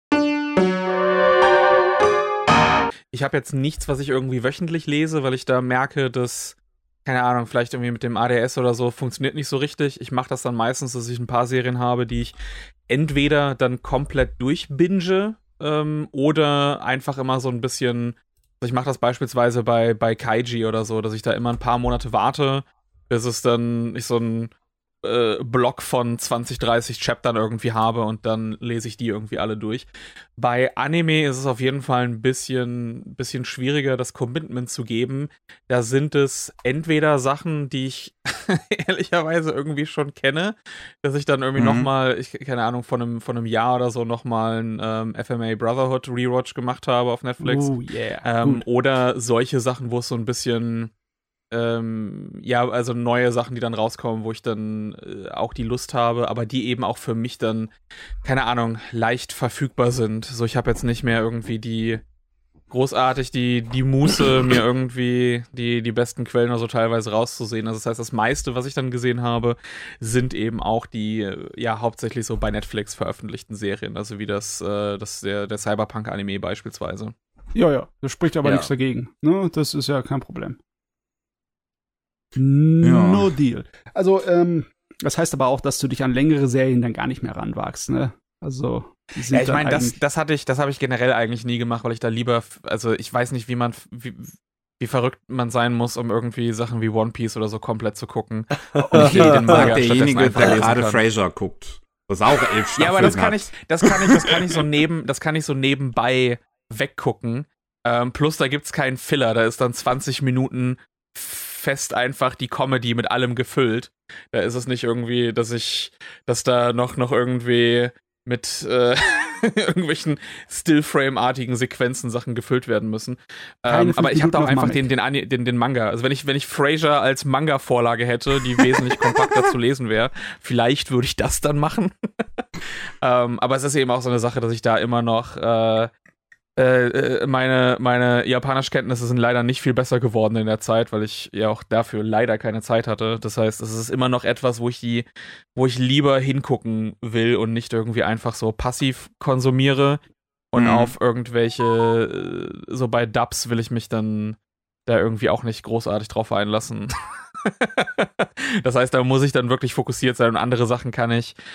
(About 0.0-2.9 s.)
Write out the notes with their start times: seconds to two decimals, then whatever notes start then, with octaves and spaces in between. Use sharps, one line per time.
0.12 D4
0.57 F#3
0.87 F#4 C5 D5
1.42 G5 A#5 G6
2.00 G#4 D6
2.48 A1 D#2 A#4 D#6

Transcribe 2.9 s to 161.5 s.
ich habe jetzt nichts, was ich irgendwie wöchentlich lese, weil ich da merke, dass, keine Ahnung, vielleicht irgendwie mit dem ADS oder so funktioniert nicht so richtig. Ich mache das dann meistens, dass ich ein paar Serien habe, die ich entweder dann komplett durchbinge ähm, oder einfach immer so ein bisschen ich mache das beispielsweise bei, bei Kaiji oder so, dass ich da immer ein paar Monate warte, bis es dann ich so ein äh, Block von 20, 30 Chaptern irgendwie habe und dann lese ich die irgendwie alle durch. Bei Anime ist es auf jeden Fall ein bisschen, bisschen schwieriger, das Commitment zu geben. Da sind es entweder Sachen, die ich ehrlicherweise irgendwie schon kenne, dass ich dann irgendwie mhm. nochmal, ich keine Ahnung, von einem, von einem Jahr oder so nochmal ein ähm, FMA Brotherhood Rewatch gemacht habe auf Netflix. Oh, yeah. Ähm, oder solche Sachen, wo es so ein bisschen ähm, ja, also neue Sachen, die dann rauskommen, wo ich dann äh, auch die Lust habe, aber die eben auch für mich dann, keine Ahnung, leicht verfügbar sind. So, ich habe jetzt nicht mehr irgendwie die großartig die, die Muße, mir irgendwie die, die besten Quellen oder so teilweise rauszusehen. Also das heißt, das meiste, was ich dann gesehen habe, sind eben auch die, äh, ja, hauptsächlich so bei Netflix veröffentlichten Serien. Also wie das, äh, das der, der Cyberpunk-Anime beispielsweise. Ja, ja, das spricht aber ja. nichts dagegen. Ne? Das ist ja kein Problem. No ja. deal. Also, ähm, das heißt aber auch, dass du dich an längere Serien dann gar nicht mehr ranwagst, ne? Also, ja, ich meine, das, das hatte ich, das habe ich generell eigentlich nie gemacht, weil ich da lieber, also ich weiß nicht, wie man, wie, wie verrückt man sein muss, um irgendwie Sachen wie One Piece oder so komplett zu gucken. Und ich den Manga derjenige, der gerade Fraser guckt. Das ist auch elf Staffeln Ja, aber das kann ich, das kann ich, das kann ich so neben, das kann ich so nebenbei weggucken. Ähm, plus da gibt's keinen Filler, da ist dann 20 Minuten fest einfach die Comedy mit allem gefüllt. Da ist es nicht irgendwie, dass ich, dass da noch, noch irgendwie mit äh, irgendwelchen Stillframe-artigen Sequenzen Sachen gefüllt werden müssen. Ähm, aber ich habe da auch einfach den, den, den, den Manga. Also wenn ich, wenn ich Frasier als Manga-Vorlage hätte, die wesentlich kompakter zu lesen wäre, vielleicht würde ich das dann machen. ähm, aber es ist eben auch so eine Sache, dass ich da immer noch äh, äh, äh, meine, meine Japanischkenntnisse sind leider nicht viel besser geworden in der Zeit, weil ich ja auch dafür leider keine Zeit hatte. Das heißt, es ist immer noch etwas, wo ich die, wo ich lieber hingucken will und nicht irgendwie einfach so passiv konsumiere. Und mhm. auf irgendwelche, äh, so bei Dubs will ich mich dann da irgendwie auch nicht großartig drauf einlassen. das heißt, da muss ich dann wirklich fokussiert sein und andere Sachen kann ich,